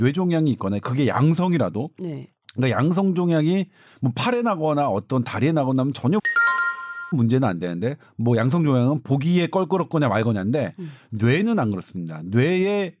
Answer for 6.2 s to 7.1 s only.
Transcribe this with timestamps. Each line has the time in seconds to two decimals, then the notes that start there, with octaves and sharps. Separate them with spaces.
6.25 A#6
6.36 F6
6.47 C6
6.58 F6